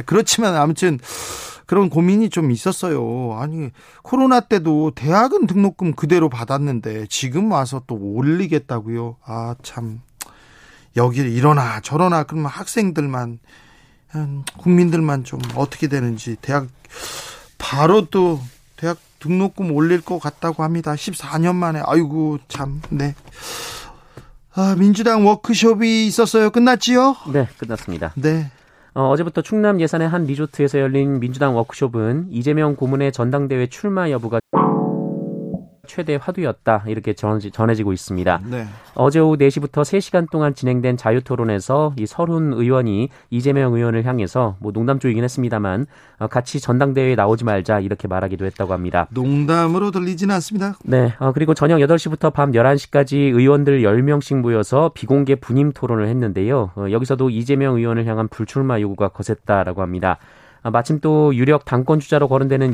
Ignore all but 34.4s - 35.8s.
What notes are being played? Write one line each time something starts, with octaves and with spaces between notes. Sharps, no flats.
D3 E3 F#3 A3 C4 C#4